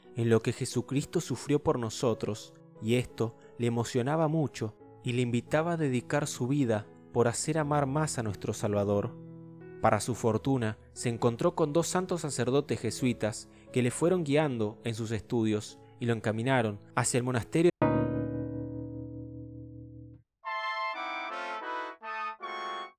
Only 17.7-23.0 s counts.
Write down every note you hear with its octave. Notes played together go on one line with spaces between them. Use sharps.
D2 A#2 C#4 D#4 B4
E5 A5 C6
C4 D#4 E4 F#5 D6
A3 C4 C#4 F4 A4
D#4 E4 F#4 A4 B4
A3 A5 D#6
G#3 A3 C4 F4 F#4 C#6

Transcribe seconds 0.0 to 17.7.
en lo que Jesucristo sufrió por nosotros, y esto le emocionaba mucho y le invitaba a dedicar su vida por hacer amar más a nuestro Salvador. Para su fortuna, se encontró con dos santos sacerdotes jesuitas que le fueron guiando en sus estudios y lo encaminaron hacia el monasterio